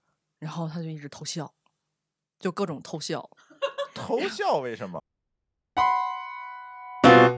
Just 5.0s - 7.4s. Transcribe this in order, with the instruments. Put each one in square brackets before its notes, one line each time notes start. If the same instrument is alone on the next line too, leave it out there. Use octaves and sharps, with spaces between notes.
[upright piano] F#5 B5 C6
[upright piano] B2 B3 F#4 [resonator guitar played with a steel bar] G3 C4 F4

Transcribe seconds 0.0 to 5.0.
然后他就一直偷笑，就各种偷笑，偷笑为什么？